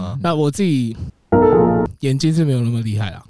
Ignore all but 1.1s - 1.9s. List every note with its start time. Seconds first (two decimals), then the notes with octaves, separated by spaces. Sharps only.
1.32 B1 A#4
1.42 A4
1.52 F3 G#4
1.58 A#2
1.64 A4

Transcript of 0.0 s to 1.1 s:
那我自己